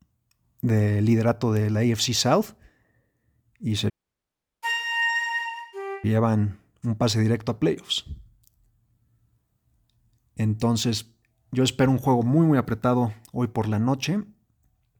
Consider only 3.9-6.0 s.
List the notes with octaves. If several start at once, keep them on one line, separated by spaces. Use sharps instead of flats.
A#5
G4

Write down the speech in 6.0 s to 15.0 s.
llevan un pase directo a playoffs. Entonces, yo espero un juego muy, muy apretado hoy por la noche,